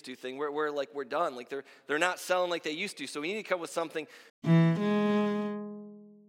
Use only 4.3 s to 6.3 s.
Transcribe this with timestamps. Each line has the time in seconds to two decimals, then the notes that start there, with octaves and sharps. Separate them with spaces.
4.45 E3
4.80 G#3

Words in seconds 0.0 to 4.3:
do thing. We're, we're like we're done. Like they're they're not selling like they used to. So we need to come with something